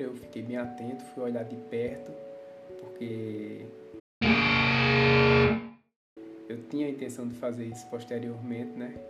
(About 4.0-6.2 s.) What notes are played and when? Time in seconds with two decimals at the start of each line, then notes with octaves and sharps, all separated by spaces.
4.22 A#3 G#4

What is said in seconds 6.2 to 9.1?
eu tinha a intenção de fazer isso posteriormente, né?